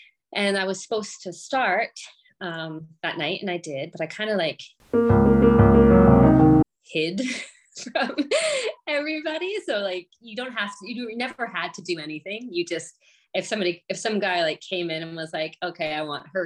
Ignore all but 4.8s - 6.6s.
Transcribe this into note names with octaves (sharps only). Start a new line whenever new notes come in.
A#3
C#2
A#3
A#3
C#2
A#3
F#3
C3
D#4
D#3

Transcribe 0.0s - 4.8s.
And I was supposed to start um, that night, and I did, but I kind of like